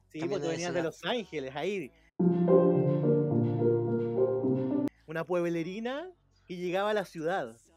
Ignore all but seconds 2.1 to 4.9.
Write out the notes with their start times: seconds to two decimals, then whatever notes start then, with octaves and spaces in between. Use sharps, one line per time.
2.19 F3
2.48 D4 G4 C5
2.75 D3
3.03 A#3 D4 A#4
3.31 A#2
3.59 A#3 F4 A#4
3.87 A#3
4.16 G4 C5
4.43 C3
4.71 D4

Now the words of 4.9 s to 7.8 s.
Una pueblerina que llegaba a la ciudad.